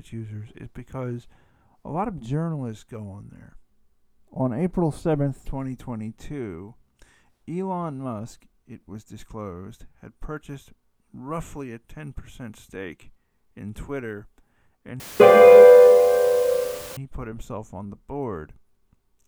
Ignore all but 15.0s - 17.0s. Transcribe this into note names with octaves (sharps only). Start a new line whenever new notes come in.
G#4 B4 C5 D5 F5 G5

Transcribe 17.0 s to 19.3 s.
he put himself on the board.